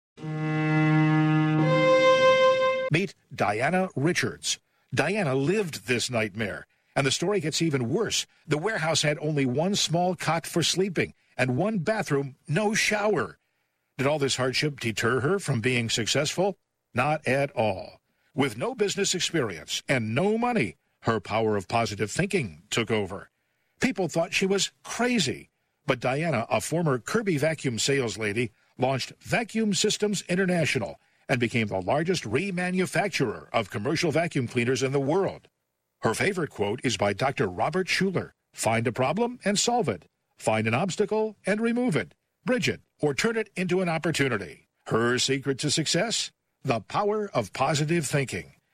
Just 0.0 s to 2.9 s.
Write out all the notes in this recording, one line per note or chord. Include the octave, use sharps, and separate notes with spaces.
D#3
C5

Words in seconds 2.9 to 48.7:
Meet Diana Richards. Diana lived this nightmare, and the story gets even worse. The warehouse had only one small cot for sleeping and one bathroom, no shower. Did all this hardship deter her from being successful? Not at all. With no business experience and no money, her power of positive thinking took over. People thought she was crazy. But Diana, a former Kirby vacuum sales lady, launched Vacuum Systems International and became the largest remanufacturer of commercial vacuum cleaners in the world. Her favorite quote is by Dr. Robert Schuller Find a problem and solve it. Find an obstacle and remove it. Bridge it or turn it into an opportunity. Her secret to success? The power of positive thinking.